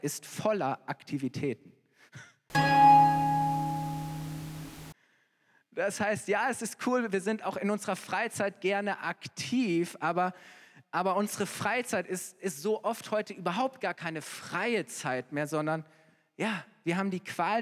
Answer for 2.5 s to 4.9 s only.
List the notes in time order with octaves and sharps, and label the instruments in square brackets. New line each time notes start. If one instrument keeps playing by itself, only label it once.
[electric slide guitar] D#3 C#4 [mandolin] G#5